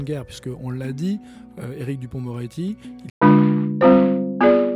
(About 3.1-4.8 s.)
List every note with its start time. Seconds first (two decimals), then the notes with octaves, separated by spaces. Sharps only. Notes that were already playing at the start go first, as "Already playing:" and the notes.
3.22 D3 G#3 D4 F4
3.81 G3 C4 F4 C5
4.41 B3 F4 G#4 D5